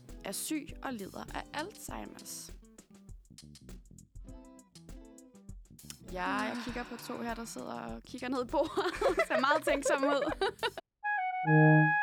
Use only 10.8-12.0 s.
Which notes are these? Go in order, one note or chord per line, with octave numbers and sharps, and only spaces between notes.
G#5
F#5
F#5
D#3 G#5